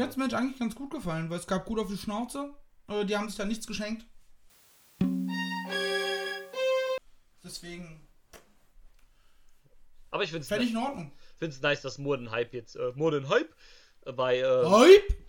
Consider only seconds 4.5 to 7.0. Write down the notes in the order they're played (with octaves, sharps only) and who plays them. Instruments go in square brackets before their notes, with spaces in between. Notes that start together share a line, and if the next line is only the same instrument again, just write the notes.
[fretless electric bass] F#3 C4
[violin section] A#5
G4 C#5 G#6
C5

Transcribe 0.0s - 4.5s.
hat das Match eigentlich ganz gut gefallen, weil es gab gut auf die Schnauze. Äh, die haben sich da nichts geschenkt.